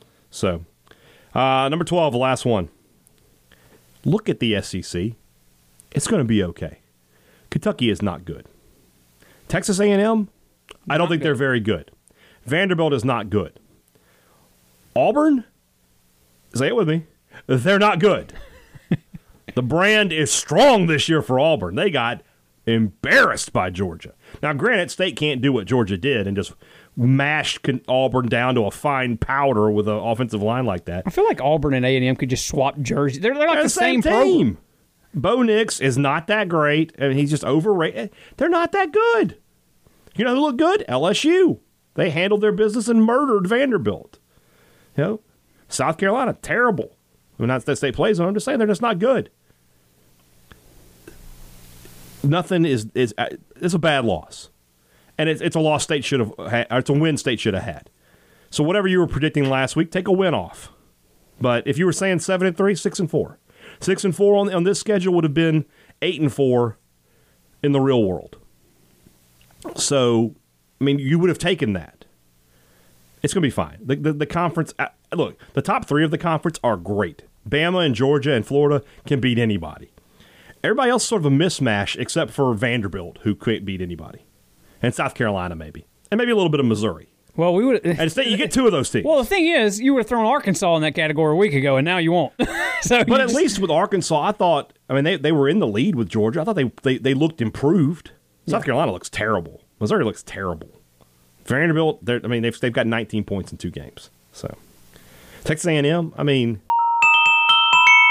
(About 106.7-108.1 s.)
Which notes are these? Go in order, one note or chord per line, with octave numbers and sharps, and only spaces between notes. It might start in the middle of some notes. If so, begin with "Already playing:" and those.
Already playing: A#5
E6
D#6 E7
G7
D#6 E7
E6 G7
B5 E7
C#7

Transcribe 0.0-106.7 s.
So, uh, number twelve, the last one. Look at the SEC. It's going to be okay. Kentucky is not good. Texas A&M, I don't think good. they're very good. Vanderbilt is not good. Auburn, say it with me, they're not good. the brand is strong this year for Auburn. They got embarrassed by Georgia. Now, granted, State can't do what Georgia did and just mash Con- Auburn down to a fine powder with an offensive line like that. I feel like Auburn and A and M could just swap jerseys. They're, they're like They're the, same, program. team. Bo Nix is not that great. I mean, he's just overrated. Eh, they're not that good. You know who look good? LSU. They handled their business and murdered Vanderbilt. You know, South Carolina, terrible. I mean, not that state plays them. I'm just saying they're just not good. Nothing is is uh, it's a bad loss, and it's it's a loss state should have. It's a win state should have had. So whatever you were predicting last week, take a win off. But if you were saying seven and three, six and four, six and four on on this schedule would have been eight and four in the real world. So, I mean, you would have taken that. It's going to be fine. The, the the conference. Uh, look, the top three of the conference are great. Bama and Georgia and Florida can beat anybody. Everybody else is sort of a mismatch except for Vanderbilt, who can't beat anybody, and South Carolina maybe, and maybe a little bit of Missouri. Well, we would. And state, you get two of those teams. Well, the thing is, you would have thrown Arkansas in that category a week ago, and now you won't. so, But at just- least with Arkansas, I thought. I mean, they, they were in the lead with Georgia. I thought they they, they looked improved. South Carolina looks terrible. Missouri looks terrible. Vanderbilt, I mean, they've they've got 19 points in two games. So Texas A&M, I mean,